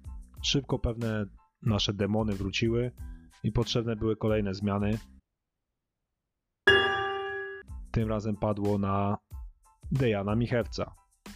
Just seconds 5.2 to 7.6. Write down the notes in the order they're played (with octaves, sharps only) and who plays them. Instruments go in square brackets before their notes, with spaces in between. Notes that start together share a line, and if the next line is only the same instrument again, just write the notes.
[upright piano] G4 G#6 F7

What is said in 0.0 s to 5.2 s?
Szybko pewne nasze demony wróciły i potrzebne były kolejne zmiany.